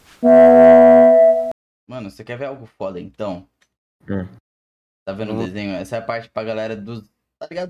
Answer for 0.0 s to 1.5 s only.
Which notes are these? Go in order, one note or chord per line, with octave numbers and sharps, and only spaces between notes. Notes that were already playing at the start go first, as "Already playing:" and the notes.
B3 E5